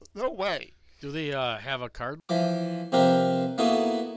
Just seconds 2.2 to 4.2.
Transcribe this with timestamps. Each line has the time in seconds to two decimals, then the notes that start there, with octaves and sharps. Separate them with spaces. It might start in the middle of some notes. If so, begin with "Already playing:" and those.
2.29 E3 F3 D6
2.92 C3 F3 C4 G4 A#4 B4
3.58 A#3 B3 D#4 E4 F#4 A4